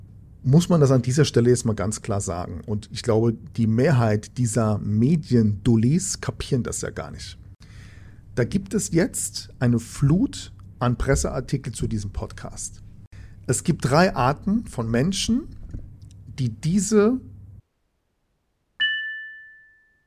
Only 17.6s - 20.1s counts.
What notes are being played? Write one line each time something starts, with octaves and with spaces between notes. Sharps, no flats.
A6 F#7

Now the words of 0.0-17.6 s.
muss man das an dieser Stelle jetzt mal ganz klar sagen. Und ich glaube, die Mehrheit dieser Mediendullis kapieren das ja gar nicht. Da gibt es jetzt eine Flut an Presseartikel zu diesem Podcast. Es gibt drei Arten von Menschen, die diese